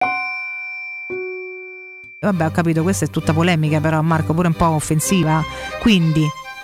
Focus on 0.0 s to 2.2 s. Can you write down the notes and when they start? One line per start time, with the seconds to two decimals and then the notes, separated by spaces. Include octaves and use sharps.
0.01 F#5 C6 D7
1.10 F#4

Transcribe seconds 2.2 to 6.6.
Vabbè, ho capito, questa è tutta polemica, però Marco pure un po' offensiva. Quindi